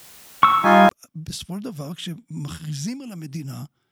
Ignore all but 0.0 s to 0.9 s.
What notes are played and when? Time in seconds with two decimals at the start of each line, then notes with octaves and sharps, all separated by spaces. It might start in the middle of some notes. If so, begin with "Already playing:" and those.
0.43 C#6 E6
0.64 G3 D#4 F4 G#5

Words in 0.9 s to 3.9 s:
בסופו של דבר, כשמכריזים על המדינה,